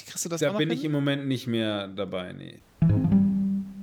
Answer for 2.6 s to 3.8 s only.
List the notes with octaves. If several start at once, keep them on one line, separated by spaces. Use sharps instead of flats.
E3
G#2
C4
F3
G3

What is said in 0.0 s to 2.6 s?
Kriegst du das Da bin hin? ich im Moment nicht mehr dabei, nee.